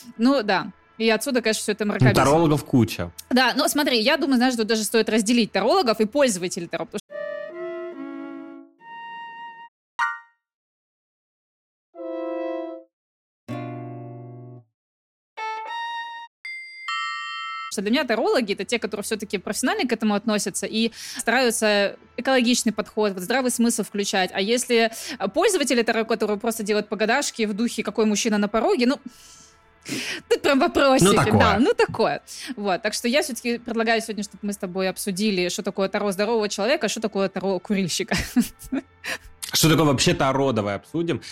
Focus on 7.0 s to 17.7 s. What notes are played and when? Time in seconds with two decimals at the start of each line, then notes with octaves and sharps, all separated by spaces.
7.12 D5 D#5
7.52 F4 E5
7.95 C#4 E4
8.83 A#5
9.99 A#5 C6 D6 F6 F#6 A#6
11.97 E4 F4 C5 E5
13.48 B2 D4 F4
15.37 A4
15.68 A#5
16.45 C7
16.88 D6 E6 A#6 G7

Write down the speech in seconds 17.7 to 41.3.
что для меня тарологи— это те, которые все-таки профессионально к этому относятся и стараются экологичный подход, вот здравый смысл включать. А если пользователи таро, которые просто делают погадашки в духе «какой мужчина на пороге», ну, Тут прям вопросики, ну, такое. да, ну такое. Вот, так что я все-таки предлагаю сегодня, чтобы мы с тобой обсудили, что такое Таро здорового человека, а что такое Таро курильщика. Что такое вообще Таро, давай обсудим.